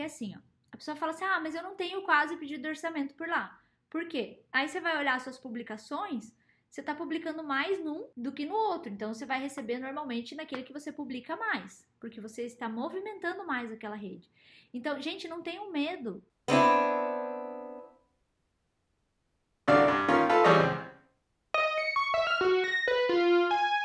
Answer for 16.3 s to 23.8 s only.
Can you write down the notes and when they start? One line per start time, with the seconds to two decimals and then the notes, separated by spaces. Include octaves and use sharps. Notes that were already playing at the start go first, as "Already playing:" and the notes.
16.48 B3 C4 D4 E4
19.68 C2 D3 D4 F#4 D5 F5
19.88 G2
20.08 D#3 A#3 C#4 F4
20.29 F4 A4 B4
20.44 E3 F3 G3 G#4 C#5 D#5
20.56 C#2 C4
21.54 D#5
21.78 C#7
21.96 C#6
22.14 E5
22.27 F6
22.41 F#4
22.64 A#6
22.88 B4
23.09 F4
23.51 G#5